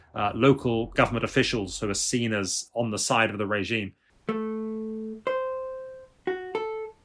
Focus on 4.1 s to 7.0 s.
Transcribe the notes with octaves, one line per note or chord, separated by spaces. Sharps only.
A3
C5
F#4
A4